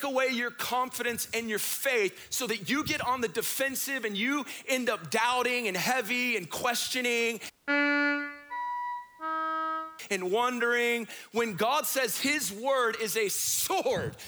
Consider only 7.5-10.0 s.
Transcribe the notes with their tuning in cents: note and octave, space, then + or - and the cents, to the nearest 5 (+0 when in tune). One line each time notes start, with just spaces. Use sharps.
D4 -30
B5 -20
D#4 +45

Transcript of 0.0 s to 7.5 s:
away your confidence and your faith so that you get on the defensive and you end up doubting and heavy and questioning